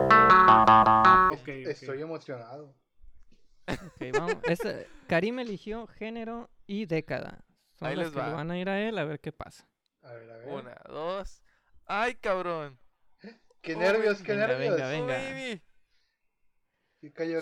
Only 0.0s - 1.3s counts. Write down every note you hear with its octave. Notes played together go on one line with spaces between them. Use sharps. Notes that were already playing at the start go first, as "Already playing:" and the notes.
Already playing: C2
A3
F#3
A2
A2
A2
F#3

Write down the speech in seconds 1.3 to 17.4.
estoy emocionado. Ok, vamos. Karim eligió género y década. Son Ahí les que van a ir a él a ver qué pasa. A ver, a ver. Una, dos. ¡Ay, cabrón! ¡Qué nervios, qué nervios! Venga, venga. ¿Qué cayó?